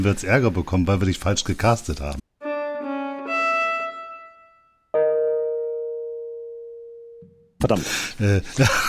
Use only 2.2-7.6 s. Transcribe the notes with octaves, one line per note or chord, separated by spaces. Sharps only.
D4
C#4
E5
A#4 D#5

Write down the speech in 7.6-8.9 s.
Verdammt. Äh,